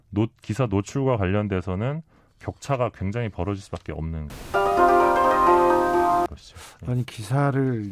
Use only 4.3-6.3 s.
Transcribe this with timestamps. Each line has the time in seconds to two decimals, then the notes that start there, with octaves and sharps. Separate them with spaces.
4.54 G3 F5
4.65 D#5
4.77 C4 D#4 F4
4.88 G4
5.00 G3 A#4
5.16 C5
5.24 C4 D#4
5.31 D#5
5.46 F3 D#5
5.70 D#4
5.93 F3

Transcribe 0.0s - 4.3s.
노, 기사 노출과 관련돼서는 격차가 굉장히 벌어질 수밖에 없는